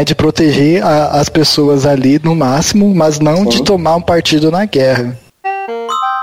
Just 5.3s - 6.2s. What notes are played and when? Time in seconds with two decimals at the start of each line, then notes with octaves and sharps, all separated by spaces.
5.45 G4
5.68 A#3
5.89 C6 D#6 E6
6.02 G5